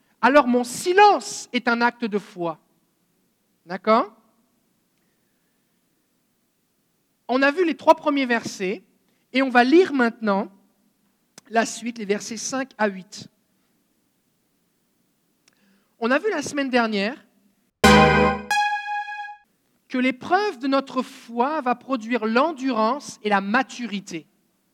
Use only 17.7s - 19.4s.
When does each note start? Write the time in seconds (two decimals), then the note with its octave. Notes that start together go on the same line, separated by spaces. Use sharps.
17.84 D#2 G#3 B4 G5 C6 D#7
18.51 G#5